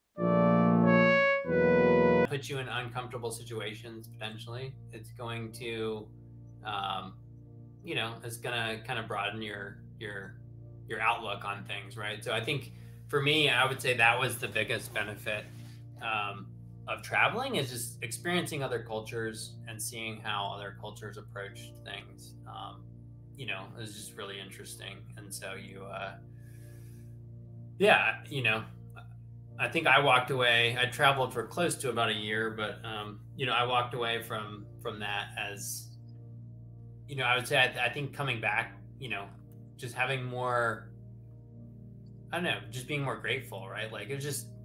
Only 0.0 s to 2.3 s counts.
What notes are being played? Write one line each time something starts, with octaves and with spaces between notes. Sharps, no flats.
A#1 A#2 F3 A3 D5
C#5
E2 B2 F#3 A#3 B4